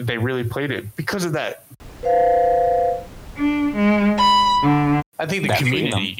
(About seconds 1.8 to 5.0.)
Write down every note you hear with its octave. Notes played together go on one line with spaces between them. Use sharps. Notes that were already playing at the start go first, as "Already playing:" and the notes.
B4 C5 F5
D4
G#3
B5
D3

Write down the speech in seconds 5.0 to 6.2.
I think the that community, freedom.